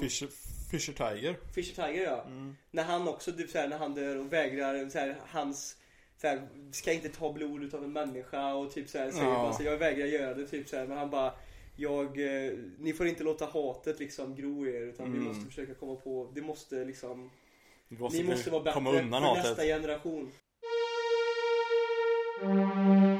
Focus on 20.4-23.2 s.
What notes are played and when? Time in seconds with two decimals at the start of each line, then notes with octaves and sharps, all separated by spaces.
20.62 A#4
22.36 G3